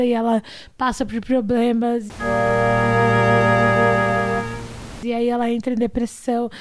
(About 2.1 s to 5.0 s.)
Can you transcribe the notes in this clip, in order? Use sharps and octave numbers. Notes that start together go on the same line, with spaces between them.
A#2 G3 A#3 G#4 A#4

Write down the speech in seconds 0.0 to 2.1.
E ela passa por problemas.